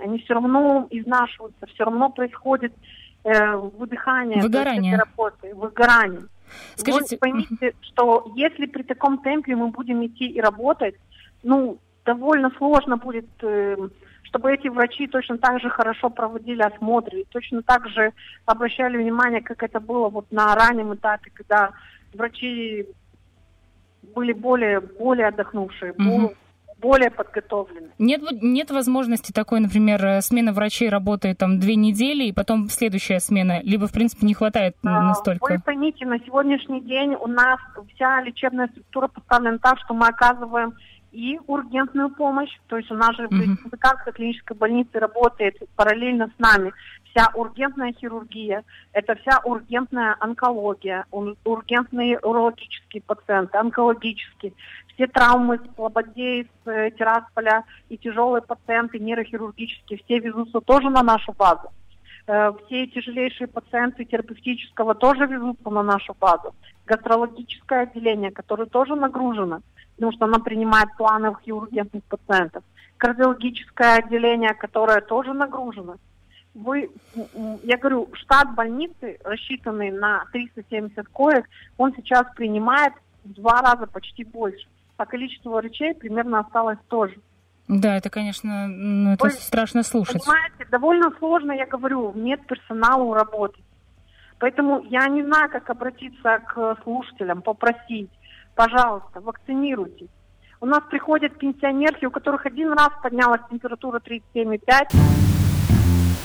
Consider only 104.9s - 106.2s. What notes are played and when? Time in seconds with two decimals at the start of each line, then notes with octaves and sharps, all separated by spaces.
104.93 G1 F2 G#2 D3
105.69 D1 G1 A2
105.84 F2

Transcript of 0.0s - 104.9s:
Они все равно изнашиваются, все равно происходит э, выдыхание, выгорание. работы, выгорание. Скажите... Вы поймите, что если при таком темпе мы будем идти и работать, ну, довольно сложно будет, э, чтобы эти врачи точно так же хорошо проводили осмотры, точно так же обращали внимание, как это было вот на раннем этапе, когда врачи были более, более отдохнувшие, угу более подготовлены. Нет, нет возможности такой, например, э, смена врачей работает там две недели, и потом следующая смена, либо, в принципе, не хватает а, настолько? Вы поймите, на сегодняшний день у нас вся лечебная структура поставлена так, что мы оказываем и ургентную помощь, то есть у нас же в Мгм. республиканской клинической больнице работает параллельно с нами вся ургентная хирургия, это вся ургентная онкология, ур- ургентные урологические пациенты, онкологические, все травмы с Слободей, с э, Тирасполя и тяжелые пациенты нейрохирургические, все везутся тоже на нашу базу. Э, Все тяжелейшие пациенты терапевтического тоже везутся на нашу базу. Гастрологическое отделение, которое тоже нагружено, потому что оно принимает плановых и ургентных пациентов. Кардиологическое отделение, которое тоже нагружено. Вы, я говорю, штат больницы, рассчитанный на 370 коек, он сейчас принимает в два раза почти больше. А количество врачей примерно осталось тоже. Да, это, конечно, ну, это Ой, страшно слушать. Понимаете, довольно сложно, я говорю, медперсоналу работать. Поэтому я не знаю, как обратиться к слушателям, попросить, пожалуйста, вакцинируйтесь. У нас приходят пенсионерки, у которых один раз поднялась температура 37,5,